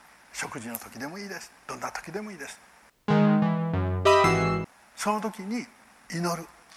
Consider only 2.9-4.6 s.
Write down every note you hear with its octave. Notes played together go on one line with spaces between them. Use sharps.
D#3 G#3
E3
F#2
G4 D#5 E5 B5 D#6
G#1 E3 F#4 E6 C7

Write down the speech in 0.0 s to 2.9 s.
食事の時でもいいです。どんな時でもいいです。